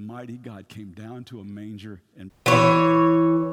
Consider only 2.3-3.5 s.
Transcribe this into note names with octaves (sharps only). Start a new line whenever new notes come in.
E3 C#5